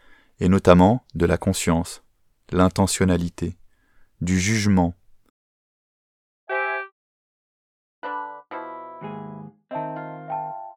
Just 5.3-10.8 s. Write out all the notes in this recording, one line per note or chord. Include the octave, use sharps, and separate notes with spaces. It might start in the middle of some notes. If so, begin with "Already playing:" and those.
G4 C5 E5 G#5
D3 D4 B4
B2 F3 E4
D#2 G#2 G#4
D#3 C4 D#5 E5 A5
F4
E5 G5 A5